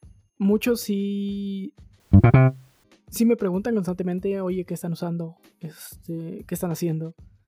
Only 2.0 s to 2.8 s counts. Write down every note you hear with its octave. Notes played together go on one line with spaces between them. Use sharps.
G2
A#2
C3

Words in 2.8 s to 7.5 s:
sí me preguntan constantemente, oye, ¿qué están usando? Este, ¿Qué están haciendo?